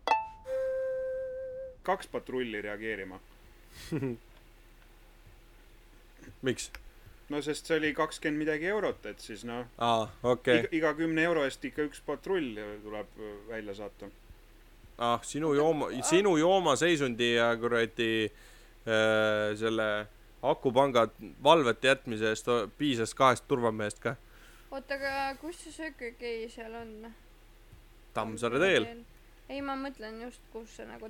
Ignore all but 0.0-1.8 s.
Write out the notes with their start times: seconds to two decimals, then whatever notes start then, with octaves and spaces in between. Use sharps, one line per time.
0.07 E5 A5
0.46 C5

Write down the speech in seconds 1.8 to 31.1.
kaks patrulli reageerima. miks? no sest see oli kakskümmend midagi eurot, et siis noh, aa, okei iga, iga kümne euro eest ikka üks patrull tuleb äh, välja saata. ah, sinu jooma, sinu joomaseisundi ja kuradi äh, selle akupanga valvete jätmise eest piisas kahest turvamehest ka. oota, aga kus see K seal on? Tammsaare teel.. ei, ma mõtlen just, kus see nagu